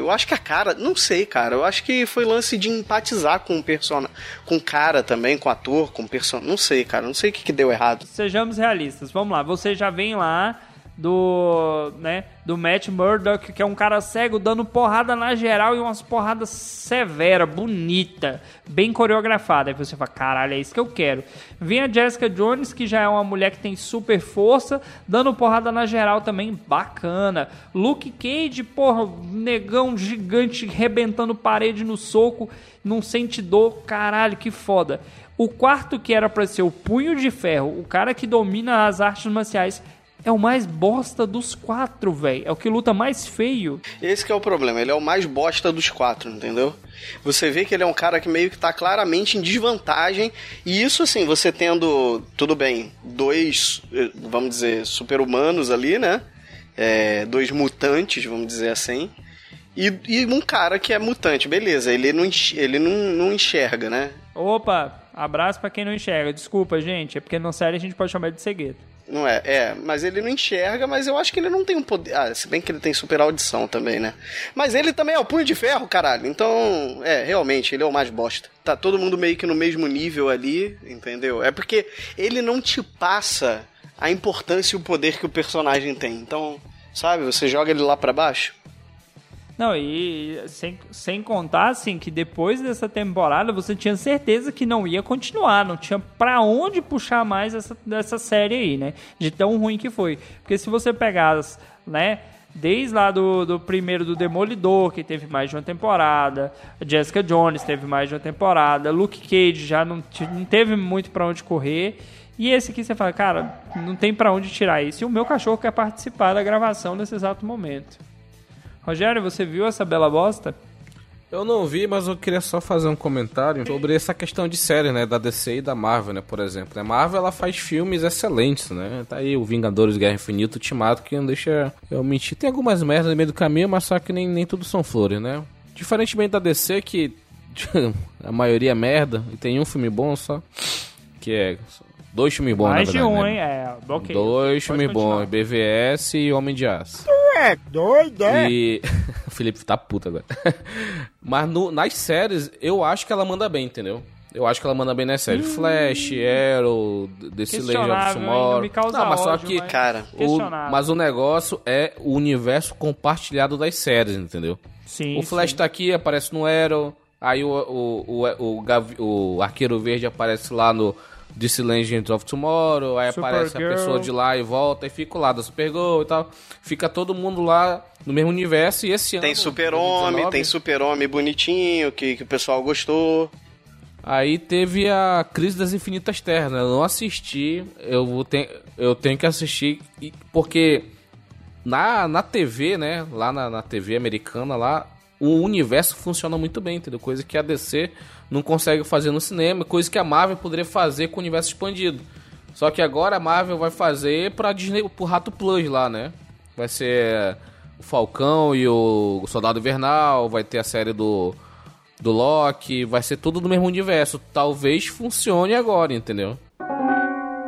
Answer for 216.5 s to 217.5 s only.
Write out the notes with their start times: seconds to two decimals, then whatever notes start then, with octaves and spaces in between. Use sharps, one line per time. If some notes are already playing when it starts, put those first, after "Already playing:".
216.60 F#4
216.69 C#4
216.79 C4
216.88 F#4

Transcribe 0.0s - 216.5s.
Eu acho que a cara, não sei, cara. Eu acho que foi lance de empatizar com o persona, com cara também, com o ator, com o personagem. Não sei, cara. Não sei o que, que deu errado. Sejamos realistas. Vamos lá, você já vem lá do, né, do Matt Murdock, que é um cara cego dando porrada na geral e umas porradas severa, bonita, bem coreografada. Aí você fala, caralho, é isso que eu quero. Vem a Jessica Jones, que já é uma mulher que tem super força, dando porrada na geral também, bacana. Luke Cage, porra, negão gigante rebentando parede no soco, não sente dor, caralho, que foda. O quarto que era pra ser o punho de ferro, o cara que domina as artes marciais, é o mais bosta dos quatro, velho. É o que luta mais feio. Esse que é o problema, ele é o mais bosta dos quatro, entendeu? Você vê que ele é um cara que meio que tá claramente em desvantagem, e isso assim, você tendo, tudo bem, dois, eh, vamos dizer, super-humanos ali, né? É, dois mutantes, vamos dizer assim, e, e um cara que é mutante, beleza, ele não, ele não, não enxerga, né? Opa, abraço pra quem não enxerga. Desculpa, gente. É porque na série a gente pode chamar de cegueta. Não é, é, mas ele não enxerga, mas eu acho que ele não tem um poder. Ah, se bem que ele tem super audição também, né? Mas ele também é o punho de ferro, caralho. Então, é, realmente, ele é o mais bosta. Tá todo mundo meio que no mesmo nível ali, entendeu? É porque ele não te passa a importância e o poder que o personagem tem. Então, sabe, você joga ele lá pra baixo. Não, e sem, sem contar, assim, que depois dessa temporada você tinha certeza que não ia continuar, não tinha pra onde puxar mais essa, dessa série aí, né? De tão ruim que foi. Porque se você pegar, né, desde lá do, do primeiro do Demolidor, que teve mais de uma temporada, Jessica Jones teve mais de uma temporada, Luke Cage já não, não teve muito pra onde correr. E esse aqui você fala, cara, não tem pra onde tirar isso. E o meu cachorro quer participar da gravação nesse exato momento. Rogério, você viu essa bela bosta? Eu não vi, mas eu queria só fazer um comentário sobre essa questão de série, né, da DC e da Marvel, né, por exemplo. A Marvel, ela faz filmes excelentes, né? Tá aí o Vingadores Guerra Infinita, Ultimato, que não deixa eu mentir. Tem algumas merdas no meio do caminho, mas só que nem, nem tudo são flores, né? Diferentemente da DC, que a maioria é merda, e tem um filme bom só, que é dois filmes bons, Mais na de verdade, um, né? hein? É, ok. Dois Pode filmes continuar. bons, BVS e Homem de Aço. É doido, é? E. o Felipe tá puto agora. Mas no- nas séries, eu acho que ela manda bem, entendeu? Eu acho que ela manda bem nas séries. Flash, Arrow, Desse Legend of Hum. Tomorrow. Não me causa mas só ódio, que. mas- Cara, o- mas o negócio é o universo compartilhado das séries, entendeu? Sim, o Flash sim. tá aqui, aparece no Arrow. Aí o, o, o, o, o Arqueiro Verde aparece lá no DC Legends of Tomorrow. Aí aparece a Supergirl. pessoa de lá e volta e fica lá da Supergirl e tal. Fica todo mundo lá no mesmo universo. E esse tem ano. super-homem, 2019, tem super-homem bonitinho, que, que o pessoal gostou. Aí teve a Crise das Infinitas Terras, né? Eu não assisti, eu, vou ter, eu tenho que assistir, porque na, na TV, né? Lá na, na TV americana, lá, o universo funciona muito bem, entendeu? Coisa que a DC não consegue fazer no cinema, coisa que a Marvel poderia fazer com o universo expandido. Só que agora a Marvel vai fazer pra Disney, pro Rato Plus lá, né? Vai ser o Falcão e o Soldado Invernal, vai ter a série do do Loki, vai ser tudo do mesmo universo. Talvez funcione agora, entendeu?